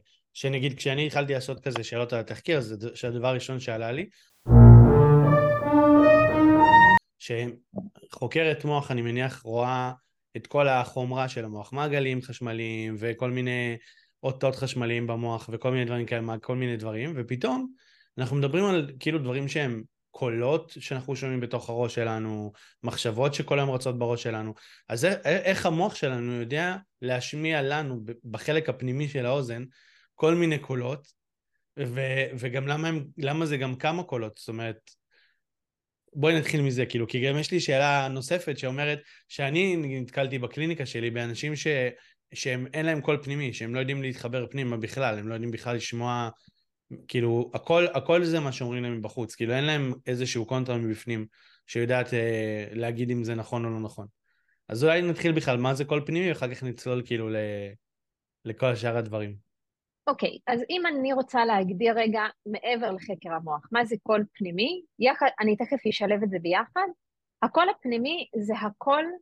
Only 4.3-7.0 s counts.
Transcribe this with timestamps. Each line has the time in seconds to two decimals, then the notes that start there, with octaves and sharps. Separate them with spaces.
4.47 A#1
4.85 D3
5.26 D5
5.64 D4
6.00 D#5
6.31 D#4
6.60 A#5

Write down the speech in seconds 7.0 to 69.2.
שחוקרת מוח, אני מניח, רואה את כל החומרה של המוח, מעגלים חשמליים וכל מיני אותות חשמליים במוח וכל מיני דברים כאלה, כל מיני דברים, ופתאום אנחנו מדברים על כאילו דברים שהם קולות שאנחנו שומעים בתוך הראש שלנו, מחשבות שכל היום רצות בראש שלנו. אז איך המוח שלנו יודע להשמיע לנו בחלק הפנימי של האוזן כל מיני קולות, ו- וגם למה, הם, למה זה גם כמה קולות, זאת אומרת, בואי נתחיל מזה, כאילו, כי גם יש לי שאלה נוספת שאומרת שאני נתקלתי בקליניקה שלי באנשים ש... שהם אין להם קול פנימי, שהם לא יודעים להתחבר פנימה בכלל, הם לא יודעים בכלל לשמוע, כאילו, הכל, הכל זה מה שאומרים להם מבחוץ, כאילו אין להם איזשהו קונטרה מבפנים שיודעת אה, להגיד אם זה נכון או לא נכון. אז אולי נתחיל בכלל מה זה קול פנימי, ואחר כך נצלול כאילו ל... לכל שאר הדברים. אוקיי, אוקיי, אז אם אני רוצה להגדיר רגע מעבר לחקר המוח, מה זה קול פנימי? יחד, אני תכף אשלב את זה ביחד. הקול הפנימי זה הקול